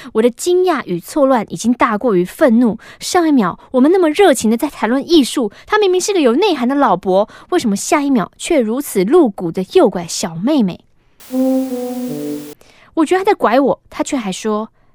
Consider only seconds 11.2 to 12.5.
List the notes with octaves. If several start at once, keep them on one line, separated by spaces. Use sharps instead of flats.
C4
B3
D3